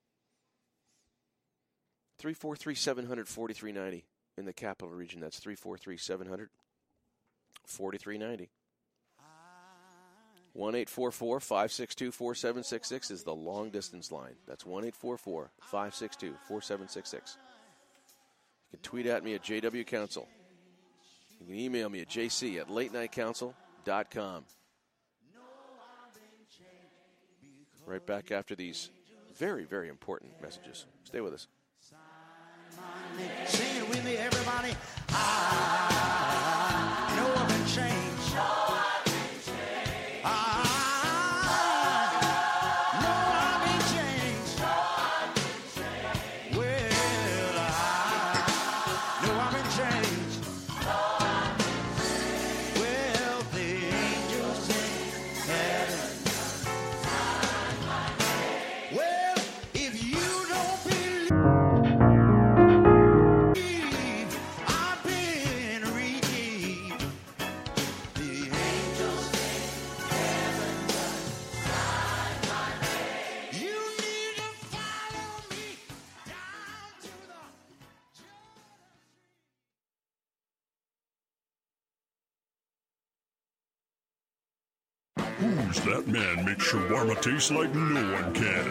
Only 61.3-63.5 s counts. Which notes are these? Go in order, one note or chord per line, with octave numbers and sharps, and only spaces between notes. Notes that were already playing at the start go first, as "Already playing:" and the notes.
Already playing: G#1 F#2 D#3
C#3
A#2
A#1
G#3
G#2 F4
A#1 G#4
D#3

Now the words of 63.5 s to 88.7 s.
Man makes shawarma taste like no one can?